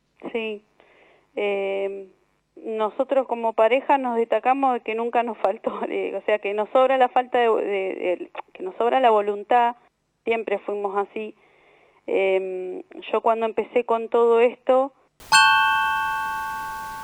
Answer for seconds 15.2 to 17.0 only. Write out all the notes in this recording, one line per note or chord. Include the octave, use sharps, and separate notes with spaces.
A5 C#6 F#6 G6 E7 G7